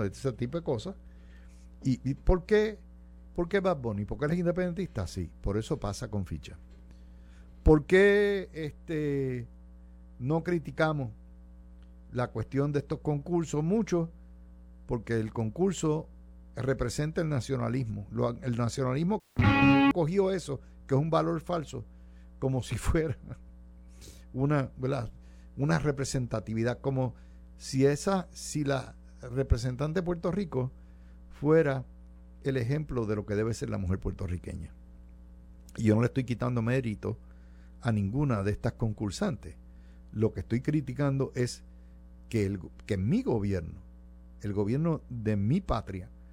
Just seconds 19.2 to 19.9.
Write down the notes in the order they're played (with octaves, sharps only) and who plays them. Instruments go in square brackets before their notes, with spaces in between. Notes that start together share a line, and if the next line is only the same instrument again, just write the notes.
[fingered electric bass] A#2
[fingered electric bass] G#2 [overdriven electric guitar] C#4
[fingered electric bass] C#3